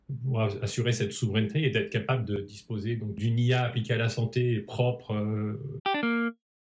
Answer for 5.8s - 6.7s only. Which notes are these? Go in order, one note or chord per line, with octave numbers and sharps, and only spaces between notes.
G4
D4
A#3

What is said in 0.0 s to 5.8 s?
assurer cette souveraineté et d'être capable de disposer d'une IA appliquée à la santé propre euh,